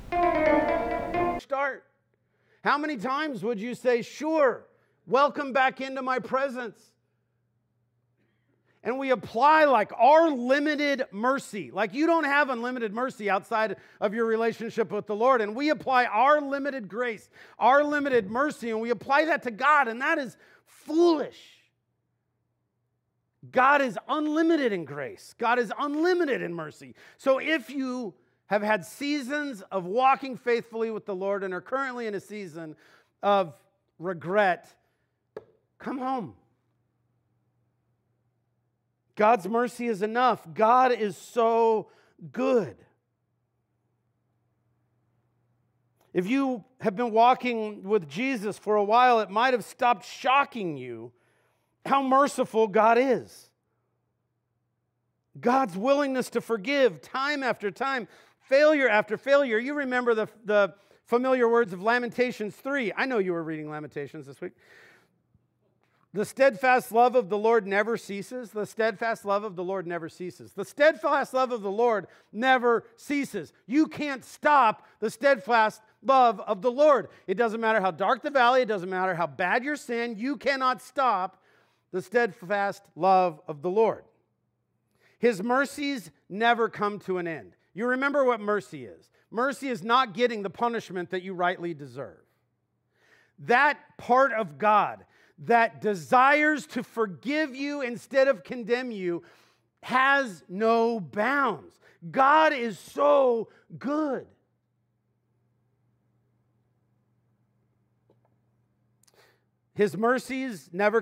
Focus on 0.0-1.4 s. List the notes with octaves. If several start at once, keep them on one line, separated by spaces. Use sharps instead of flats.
F4
E4
D#4
A#3 D4
A#3
E4
A#3
E4
F#3
B2 F4